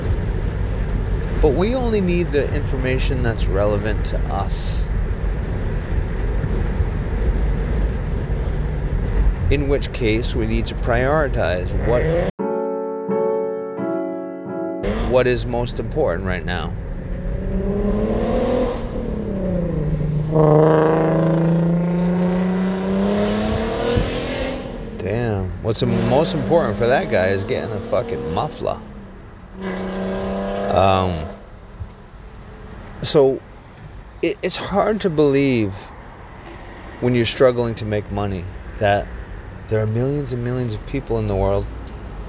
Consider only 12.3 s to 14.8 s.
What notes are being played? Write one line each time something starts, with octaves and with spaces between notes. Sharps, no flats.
F#3 A3 C#4 A4 C#5
F#3 A3 C#4 A4 C#5
F#3 C#4 E4
F#3 C#4 E4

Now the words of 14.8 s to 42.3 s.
what is most important right now. Damn. What's most important for that guy is getting a fucking muffler. Um. So it, it's hard to believe when you're struggling to make money that there are millions and millions of people in the world